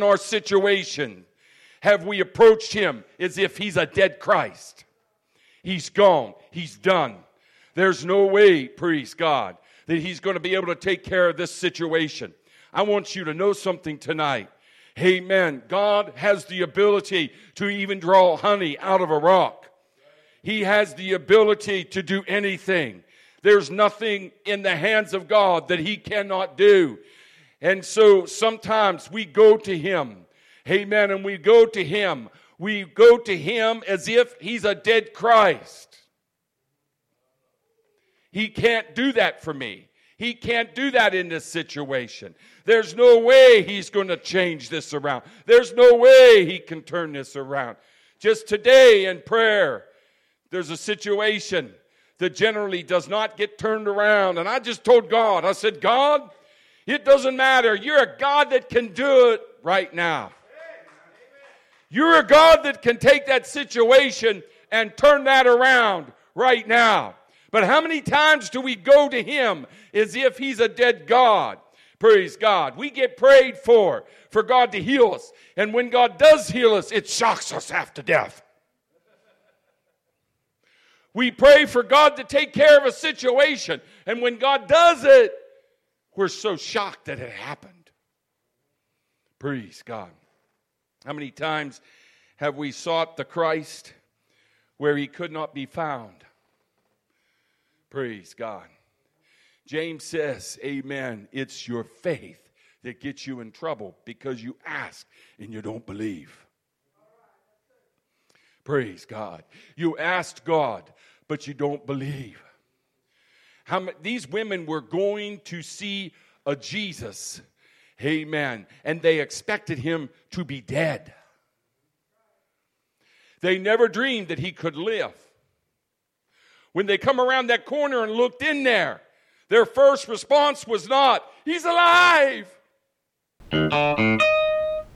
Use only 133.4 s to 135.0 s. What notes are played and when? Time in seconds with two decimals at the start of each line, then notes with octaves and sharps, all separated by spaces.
133.53 D#2
133.72 D3
133.98 A2
134.20 D#5